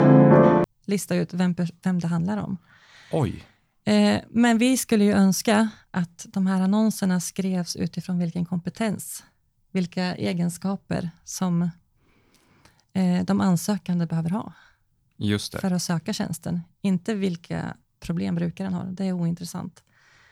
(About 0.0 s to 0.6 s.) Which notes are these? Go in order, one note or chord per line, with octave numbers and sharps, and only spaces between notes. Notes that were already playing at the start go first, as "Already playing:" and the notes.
Already playing: D3 F3 G#3 C4 E4
F3 A3 D4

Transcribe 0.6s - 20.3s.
lista ut vem, vem det handlar om. Oj. Eh, men vi skulle ju önska att de här annonserna skrevs utifrån vilken kompetens, vilka egenskaper som eh, de ansökande behöver ha för att söka tjänsten. Inte vilka problem brukaren har, det är ointressant.